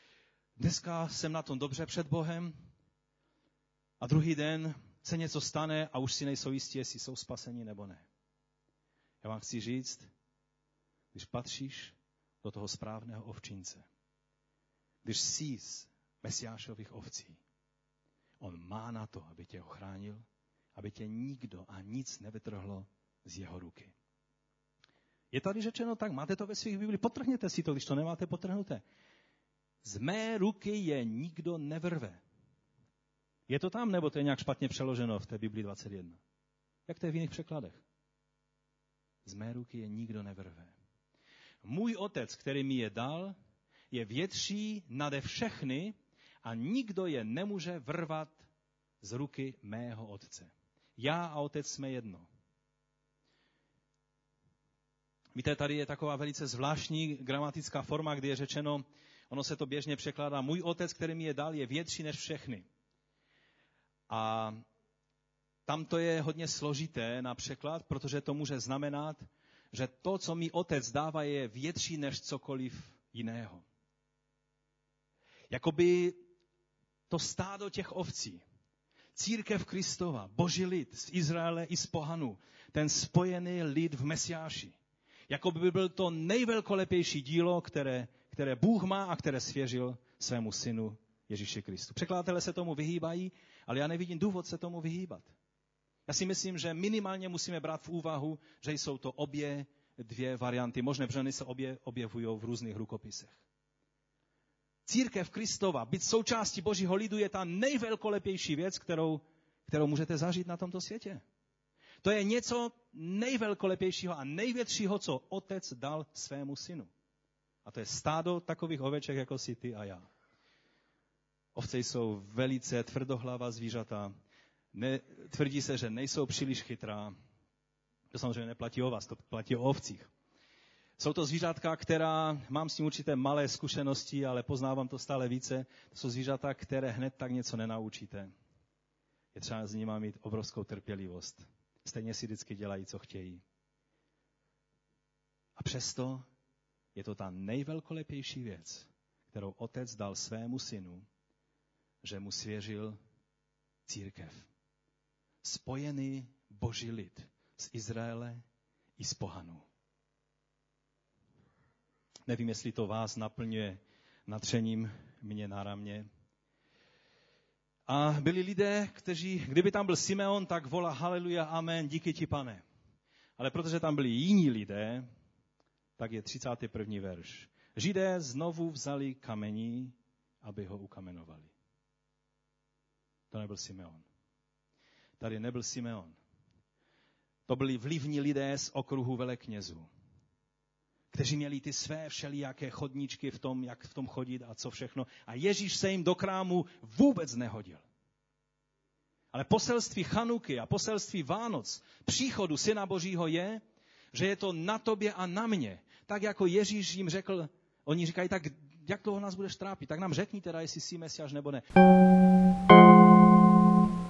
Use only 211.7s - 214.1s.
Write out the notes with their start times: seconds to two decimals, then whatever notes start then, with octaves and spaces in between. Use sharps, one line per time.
211.76 F#3 G5
212.70 F3 G#3 F#5 C6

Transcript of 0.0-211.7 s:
Dneska jsem na tom dobře před Bohem a druhý den se něco stane a už si nejsou jistí, jestli jsou spaseni nebo ne. Já vám chci říct, když patříš do toho správného ovčince, když jsi z Mesiášových ovcí, on má na to, aby tě ochránil, aby tě nikdo a nic nevytrhlo z jeho ruky. Je tady řečeno tak, máte to ve svých Biblii, potrhněte si to, když to nemáte potrhnuté. Z mé ruky je nikdo nevrve. Je to tam, nebo to je nějak špatně přeloženo v té Biblii 21? Jak to je v jiných překladech? Z mé ruky je nikdo nevrve. Můj otec, který mi je dal, je větší nade všechny a nikdo je nemůže vrvat z ruky mého otce. Já a otec jsme jedno. Víte, tady je taková velice zvláštní gramatická forma, kdy je řečeno, ono se to běžně překládá, můj otec, který mi je dal, je větší než všechny. A tam to je hodně složité na překlad, protože to může znamenat, že to, co mi otec dává, je větší než cokoliv jiného. Jakoby to stádo těch ovcí, církev Kristova, boží lid z Izraele i z pohanu, ten spojený lid v Mesiáši, jako by byl to nejvelkolepější dílo, které, které Bůh má a které svěřil svému synu Ježíši Kristu. Překladatelé se tomu vyhýbají, ale já nevidím důvod se tomu vyhýbat. Já si myslím, že minimálně musíme brát v úvahu, že jsou to obě dvě varianty. Možné břeny se obě objevují v různých rukopisech. Církev Kristova, být součástí Božího lidu je ta nejvelkolepější věc, kterou, kterou můžete zažít na tomto světě. To je něco nejvelkolepějšího a největšího, co otec dal svému synu. A to je stádo takových oveček, jako si ty a já. Ovce jsou velice tvrdohlava zvířata. Ne, tvrdí se, že nejsou příliš chytrá. To samozřejmě neplatí o vás, to platí o ovcích. Jsou to zvířatka, která, mám s tím určité malé zkušenosti, ale poznávám to stále více. To jsou zvířata, které hned tak něco nenaučíte. Je třeba s nimi mít obrovskou trpělivost. Stejně si vždycky dělají, co chtějí. A přesto je to ta nejvelkolepější věc, kterou otec dal svému synu, že mu svěřil církev. Spojený boží lid z Izraele i z pohanu. Nevím, jestli to vás naplňuje natřením mě na ramě, a byli lidé, kteří, kdyby tam byl Simeon, tak volá haleluja, amen, díky ti pane. Ale protože tam byli jiní lidé, tak je 31. verš. Židé znovu vzali kamení, aby ho ukamenovali. To nebyl Simeon. Tady nebyl Simeon. To byli vlivní lidé z okruhu veleknězů kteří měli ty své všelijaké chodníčky v tom, jak v tom chodit a co všechno. A Ježíš se jim do krámu vůbec nehodil. Ale poselství Chanuky a poselství Vánoc, příchodu Syna Božího je, že je to na tobě a na mě. Tak jako Ježíš jim řekl, oni říkají, tak jak toho nás budeš trápit? Tak nám řekni teda, jestli jsi mesiáš nebo ne.